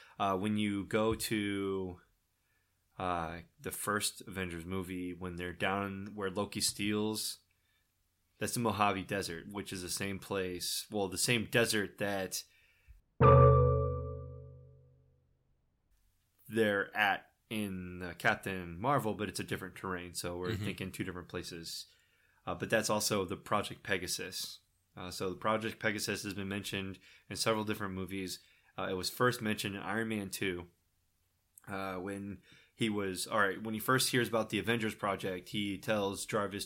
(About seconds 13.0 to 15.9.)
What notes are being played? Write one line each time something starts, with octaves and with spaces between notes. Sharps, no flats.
E2 C3 A4 B4 C#5 D6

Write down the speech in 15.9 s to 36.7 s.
they're at in uh, Captain Marvel, but it's a different terrain. So we're thinking two different places. Uh, but that's also the Project Pegasus. Uh, so the Project Pegasus has been mentioned in several different movies. Uh, it was first mentioned in Iron Man 2 uh, when he was all right when he first hears about the avengers project he tells jarvis